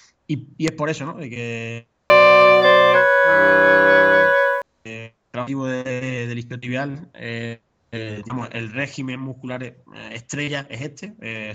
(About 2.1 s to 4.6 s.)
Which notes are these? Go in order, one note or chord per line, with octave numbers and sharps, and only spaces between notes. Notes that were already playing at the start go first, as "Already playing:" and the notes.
Already playing: B2 F#3 C5 D5
C5 D5
B4 C#5
G2 E3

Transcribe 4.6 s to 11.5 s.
eh, el del isquiotibial el régimen muscular estrella es este.